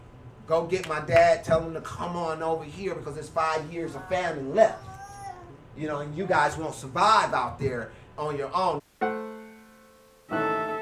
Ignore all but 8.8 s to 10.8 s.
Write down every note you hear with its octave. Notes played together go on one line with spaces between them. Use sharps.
A3 C5 F#5
A1 D#3 A4 E5 F#6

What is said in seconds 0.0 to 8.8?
Go get my dad. Tell him to come on over here because there's five years of famine left. You know, and you guys won't survive out there on your own.